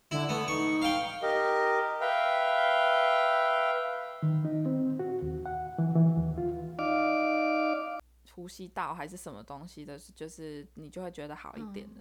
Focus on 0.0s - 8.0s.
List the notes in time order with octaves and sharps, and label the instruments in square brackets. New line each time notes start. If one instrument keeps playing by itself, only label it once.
[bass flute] D3 [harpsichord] E4
[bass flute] A3 [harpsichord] B3
[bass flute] D#4 [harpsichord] C#6
[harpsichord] F5 G5
[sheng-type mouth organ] G4 A#4 D#5
B4 E5 F5 G5
[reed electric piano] D#3
D#4
C4
F#4
D#2
F#5
E3
E3
D#2
F4
[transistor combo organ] D#4 D5 F5 D6